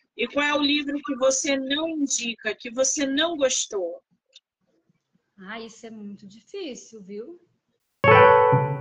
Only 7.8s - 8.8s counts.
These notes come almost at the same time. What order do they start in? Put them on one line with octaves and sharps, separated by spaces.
C#5 A4 B4 G5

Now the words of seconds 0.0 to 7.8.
E qual é o livro que você não indica, que você não gostou? Ah, isso é muito difícil, viu?